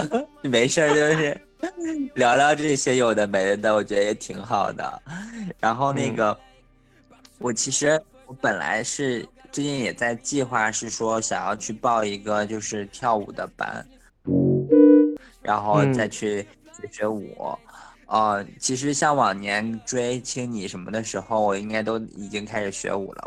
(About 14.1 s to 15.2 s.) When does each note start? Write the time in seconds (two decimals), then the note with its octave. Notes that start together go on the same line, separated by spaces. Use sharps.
14.27 F#1
14.70 D4 A#4 B4